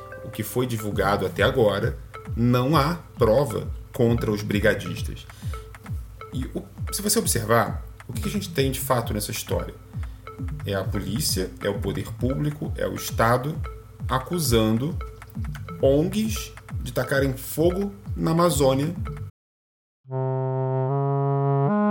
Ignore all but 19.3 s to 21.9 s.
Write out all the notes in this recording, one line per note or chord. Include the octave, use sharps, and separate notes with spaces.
C3
C#3
G#3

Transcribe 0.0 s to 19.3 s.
o que foi divulgado até agora, não há prova contra os brigadistas. E o, se você observar, o que a gente tem de fato nessa história? É a polícia, é o poder público, é o Estado acusando ONGs de tacarem fogo na Amazônia